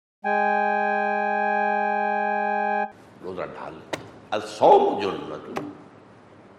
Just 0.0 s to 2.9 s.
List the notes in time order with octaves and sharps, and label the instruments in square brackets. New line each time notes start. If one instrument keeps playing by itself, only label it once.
[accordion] G#3 G5 G#5